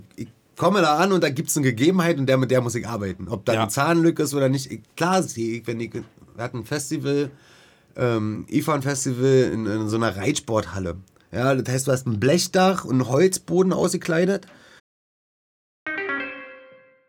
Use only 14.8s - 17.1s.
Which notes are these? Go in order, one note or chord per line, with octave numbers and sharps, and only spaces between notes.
D#4
G4
C#4
C5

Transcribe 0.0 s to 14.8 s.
ich komme da an und da gibt es eine Gegebenheit und der mit der muss ich arbeiten. Ob da Ja. eine Zahnlücke ist oder nicht, ich, klar sehe ich, wenn ich, wir hatten ein Festival, ähm, IFAN-Festival in, in so einer Reitsporthalle. Ja, das heißt, du hast ein Blechdach und einen Holzboden ausgekleidet